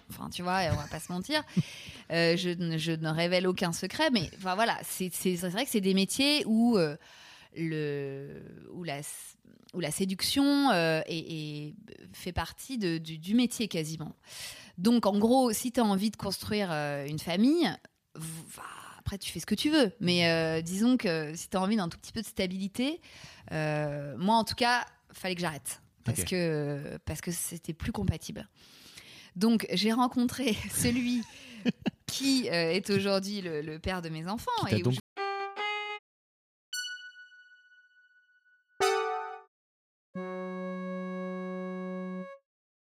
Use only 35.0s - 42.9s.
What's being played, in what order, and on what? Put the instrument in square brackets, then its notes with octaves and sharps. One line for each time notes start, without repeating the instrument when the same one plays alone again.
[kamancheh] G4
G#4
[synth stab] F#6
G4 A4 F#5 D6 D#6
[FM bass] F#3 [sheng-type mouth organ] C#5